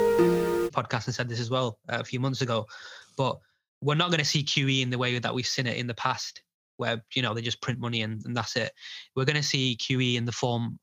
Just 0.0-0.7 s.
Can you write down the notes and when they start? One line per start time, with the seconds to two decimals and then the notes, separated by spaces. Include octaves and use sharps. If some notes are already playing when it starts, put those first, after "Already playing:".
Already playing: G#3 A#4
0.19 F3